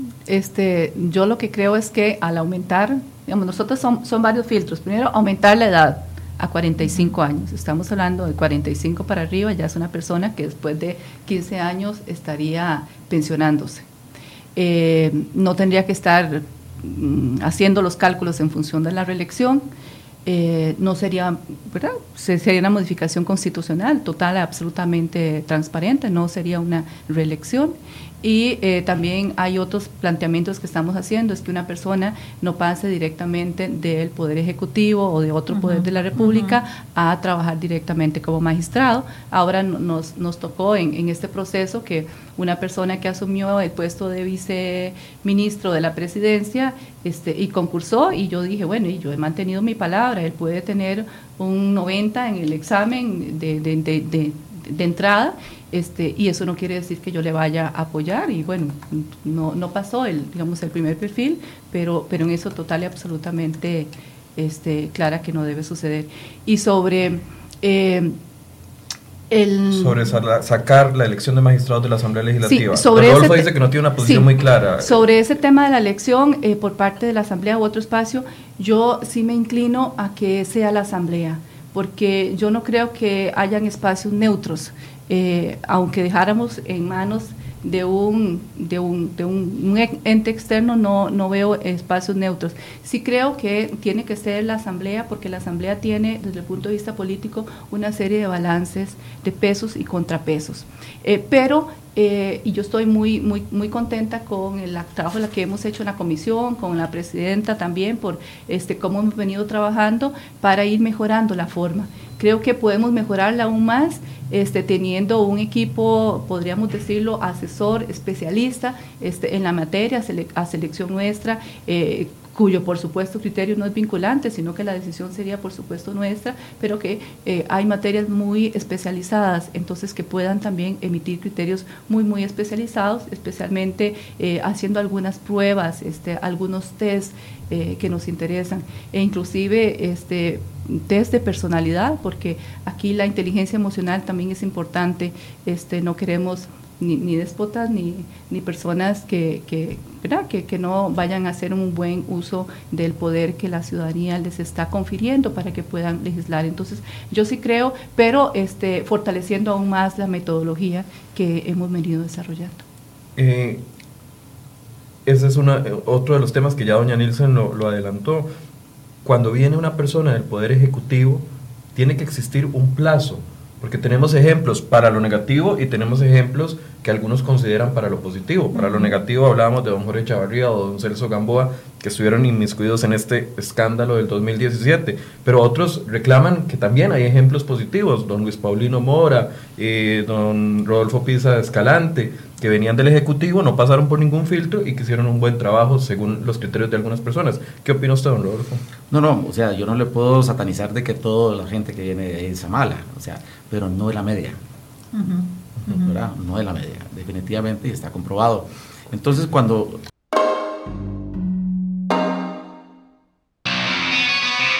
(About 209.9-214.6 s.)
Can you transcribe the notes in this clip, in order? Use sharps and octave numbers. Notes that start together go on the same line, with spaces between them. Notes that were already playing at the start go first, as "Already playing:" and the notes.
D#4 C5
G1
F#3
C4 D#4 A#5
B1
F2
B3
C#5
B3
C3